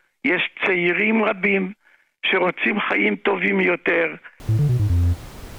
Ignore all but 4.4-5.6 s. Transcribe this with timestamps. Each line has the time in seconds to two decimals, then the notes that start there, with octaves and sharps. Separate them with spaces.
4.48 A2
4.59 D3
4.69 B2
4.79 G#2
4.89 F2